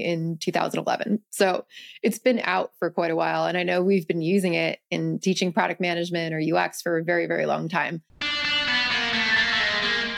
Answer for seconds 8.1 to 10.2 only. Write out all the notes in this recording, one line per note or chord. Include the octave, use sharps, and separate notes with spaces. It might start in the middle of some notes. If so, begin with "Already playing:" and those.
D4
D4
B3
A#3
A3
A#3
A3
G#3
A#3